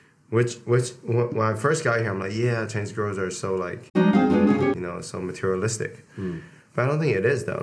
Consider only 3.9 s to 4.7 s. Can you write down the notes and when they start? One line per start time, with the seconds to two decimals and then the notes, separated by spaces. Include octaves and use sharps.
3.95 F3 G#3 D4 D#4 F#4
4.13 C4 G#4 F5
4.30 G#3 B3 D4 F4
4.47 C#3 C#4 G#4
4.58 C#4 G4 C#5